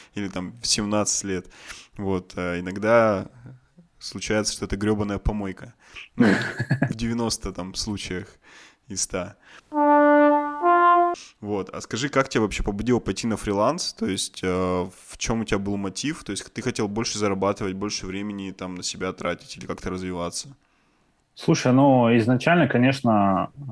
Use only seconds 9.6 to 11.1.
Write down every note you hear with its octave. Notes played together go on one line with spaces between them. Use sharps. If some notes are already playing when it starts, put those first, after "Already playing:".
D4
F4